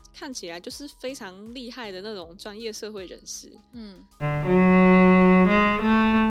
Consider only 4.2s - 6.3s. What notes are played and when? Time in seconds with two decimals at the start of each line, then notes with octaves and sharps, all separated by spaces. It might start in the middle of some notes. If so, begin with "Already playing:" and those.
Already playing: D3
4.47 F#3
5.48 G#3
5.82 A3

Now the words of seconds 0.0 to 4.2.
看起来就是非常厉害的那种专业社会人士，嗯，